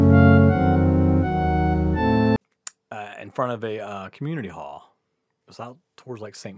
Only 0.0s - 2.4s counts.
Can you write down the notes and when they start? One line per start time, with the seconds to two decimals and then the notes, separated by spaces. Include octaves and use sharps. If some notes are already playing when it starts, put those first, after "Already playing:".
Already playing: F#2 C#3 A3 C#4
0.12 F5
0.48 F2 D#3 F#3 C4 F#5
1.22 D#2 D#3 F#3 F#5
1.94 A2 A3 C4 A5